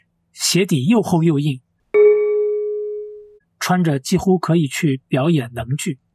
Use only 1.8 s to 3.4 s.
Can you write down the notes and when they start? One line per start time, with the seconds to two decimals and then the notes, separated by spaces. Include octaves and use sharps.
1.94 G#4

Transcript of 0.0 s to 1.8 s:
鞋底又厚又硬，